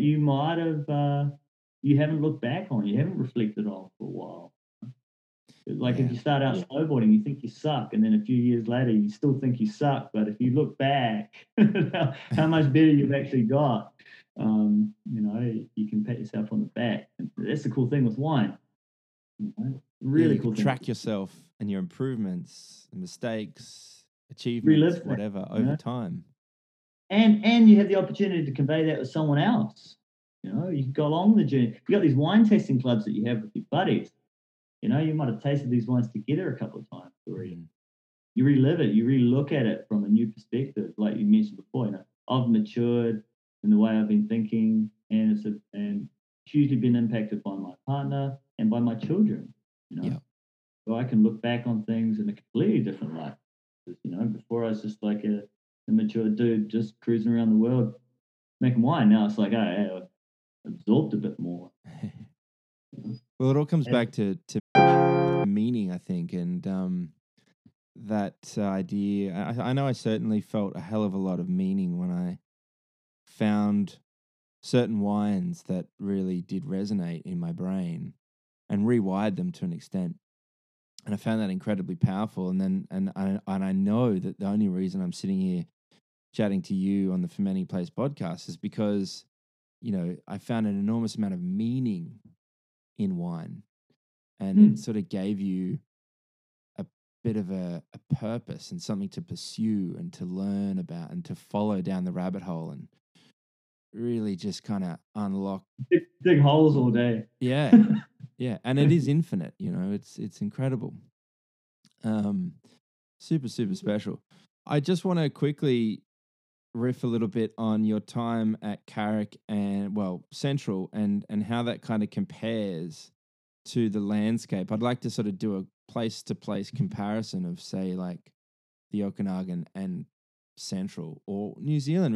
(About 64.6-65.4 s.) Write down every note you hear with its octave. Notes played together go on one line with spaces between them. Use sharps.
C#3 F3 G5